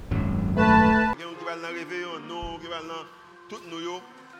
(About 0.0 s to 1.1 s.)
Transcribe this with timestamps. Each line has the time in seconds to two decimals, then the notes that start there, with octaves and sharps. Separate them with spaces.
0.11 G#1 F#2 F#3
0.56 A3 B4 A5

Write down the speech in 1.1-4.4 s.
Il y a qui va dans le réveillon, nous, qui va dans tout nous.